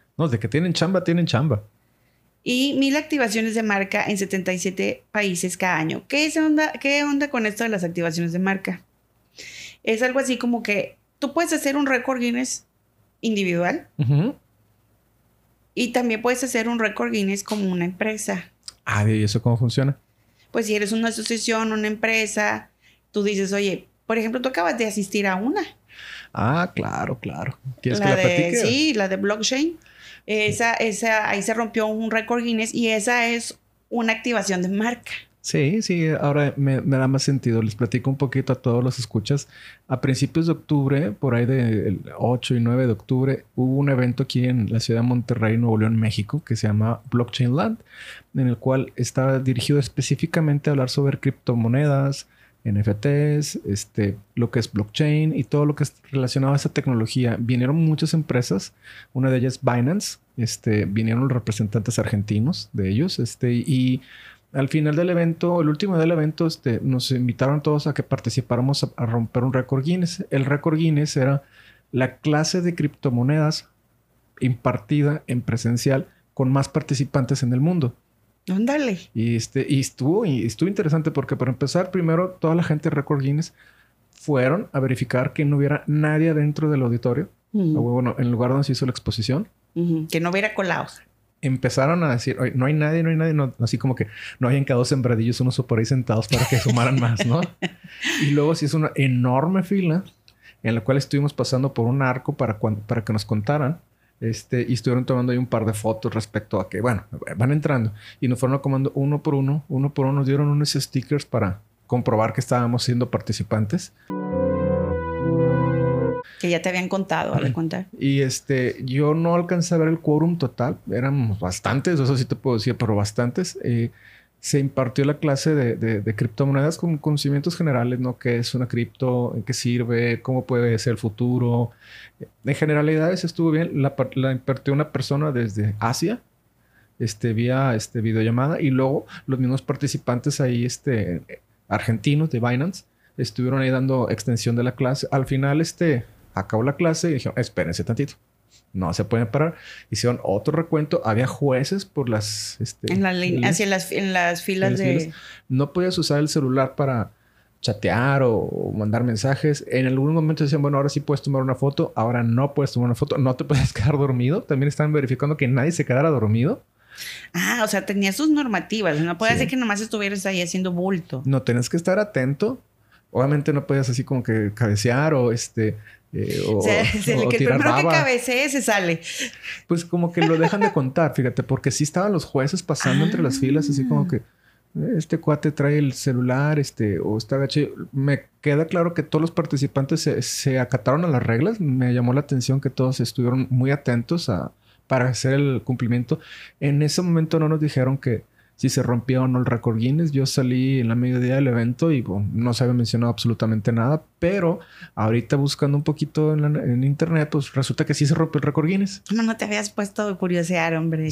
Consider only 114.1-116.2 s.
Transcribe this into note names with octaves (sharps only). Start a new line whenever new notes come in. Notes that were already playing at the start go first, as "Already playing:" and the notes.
Already playing: D3 F#3 B4
B4
F2 C5
D3 F#3
E2 B4
C3 E3
B4
E2 C5
C3 E3
A#4
B4